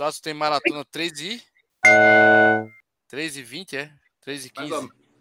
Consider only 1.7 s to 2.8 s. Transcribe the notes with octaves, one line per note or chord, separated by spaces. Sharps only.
A2 D#5 F#5 C7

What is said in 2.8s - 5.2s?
3 e 20, é? 3 e 15.